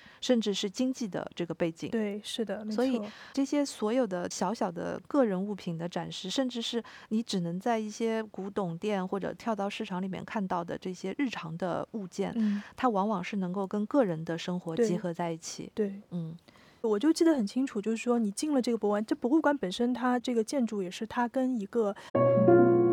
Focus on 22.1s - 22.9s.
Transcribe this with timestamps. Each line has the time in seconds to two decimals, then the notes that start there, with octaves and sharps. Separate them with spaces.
22.14 B2 C#5
22.36 F#3
22.47 F4
22.58 B3